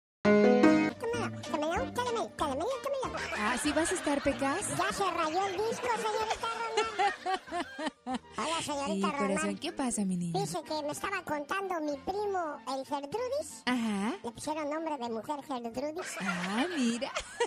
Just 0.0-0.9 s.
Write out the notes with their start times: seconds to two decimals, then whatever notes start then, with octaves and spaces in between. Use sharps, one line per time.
0.25 G#3
0.44 B3
0.63 D#4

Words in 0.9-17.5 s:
¿Así vas a estar, Pecas? Ya se rayó el disco, señorita Román. Hola, señorita Sí, corazón, ¿qué pasa, mi niña? Dice que me estaba contando mi primo, el Gertrudis. Ajá. Le pusieron nombre de mujer Gertrudis. Ah, mira.